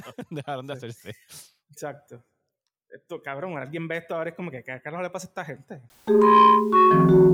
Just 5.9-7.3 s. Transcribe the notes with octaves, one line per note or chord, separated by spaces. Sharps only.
A3 G4 G#4
B5 C6
F#4 C#6
D#3 F3 C4
F#4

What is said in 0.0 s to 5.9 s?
dejaron de hacerse. Exacto esto, cabrón, alguien ve esto ahora es como que, ¿qué no le pasa a esta gente?